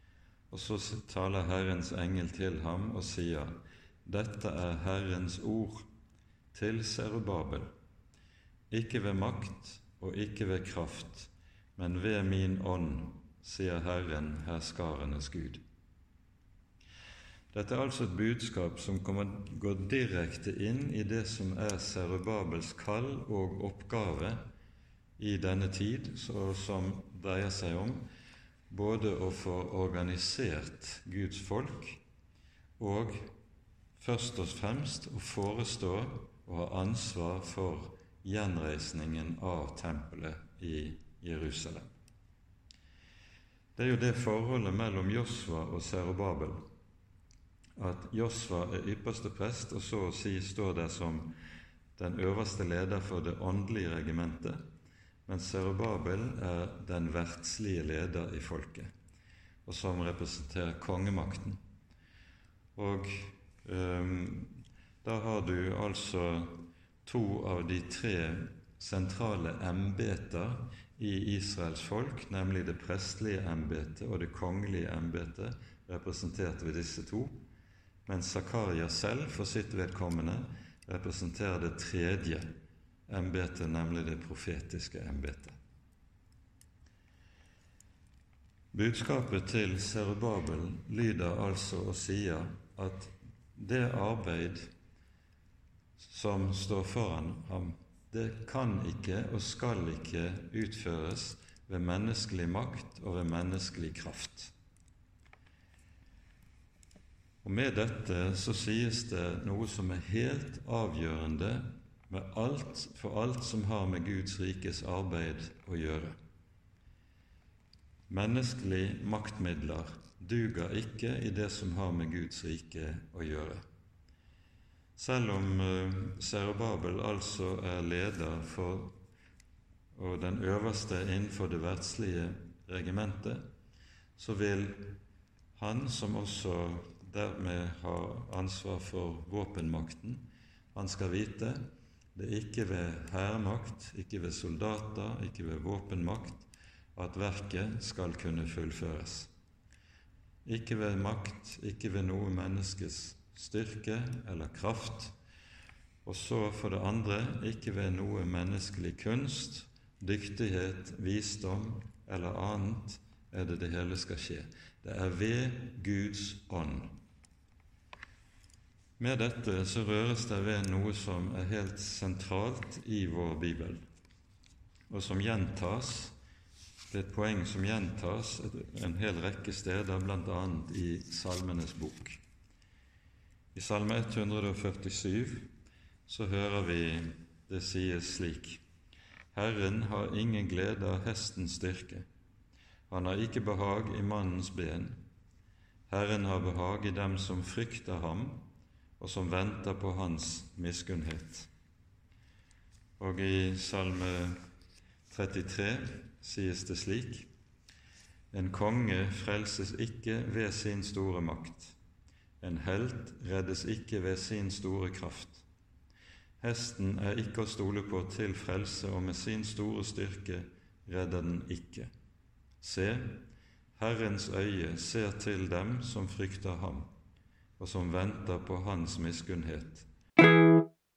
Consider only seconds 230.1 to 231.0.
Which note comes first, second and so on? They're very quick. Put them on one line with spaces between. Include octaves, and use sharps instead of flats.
E4 E3 G#4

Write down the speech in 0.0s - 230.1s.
Og så taler Herrens engel til ham og sier, dette er Herrens ord til Serubabel, ikke ved makt og ikke ved kraft, men ved min ånd, sier Herren, herskarenes Gud. Dette er altså et budskap som kommer, går direkte inn i det som er Serubabels kall og oppgave i denne tid, som dreier seg om både å få organisert Guds folk og først og fremst å forestå og ha ansvar for gjenreisningen av tempelet i Jerusalem. Det er jo det forholdet mellom Josva og Serubabel at Josva er ypperste prest og så å si står der som den øverste leder for det åndelige regimentet, mens Serubabel er den verdslige leder i folket, og som representerer kongemakten. Og um, da har du altså to av de tre sentrale embeter i Israels folk, nemlig det prestlige embetet og det kongelige embetet, representert ved disse to, mens Zakaria selv for sitt vedkommende representerer det tredje embetet, nemlig det profetiske embetet. Budskapet til Serubabel lyder altså og sier at det arbeid som står foran ham, det kan ikke og skal ikke utføres ved menneskelig makt og ved menneskelig kraft. Og Med dette så sies det noe som er helt avgjørende alt, for alt som har med Guds rikes arbeid å gjøre. Menneskelige maktmidler duger ikke i det som har med Guds rike å gjøre. Selv om Serubabel eh, altså er leder for og den øverste innenfor det verdslige regimentet, så vil han, som også dermed har ansvar for våpenmakten, han skal vite det er ikke ved hærmakt, ikke ved soldater, ikke ved våpenmakt at verket skal kunne fullføres. Ikke ved makt, ikke ved noe menneskes styrke eller kraft. Og så for det andre ikke ved noe menneskelig kunst, dyktighet, visdom eller annet er det det hele skal skje. Det er ved Guds ånd. Med dette så røres det ved noe som er helt sentralt i vår bibel, og som gjentas det er et poeng som gjentas en hel rekke steder, bl.a. i Salmenes bok. I Salme 147 så hører vi det sies slik Herren har ingen glede av hestens styrke. Han har ikke behag i mannens ben. Herren har behag i dem som frykter ham, og som venter på hans miskunnhet. Og i Salme 33 sies det slik:" En konge frelses ikke ved sin store makt. En helt reddes ikke ved sin store kraft. Hesten er ikke å stole på til frelse, og med sin store styrke redder den ikke. Se, Herrens øye ser til dem som frykter ham, og som venter på hans miskunnhet,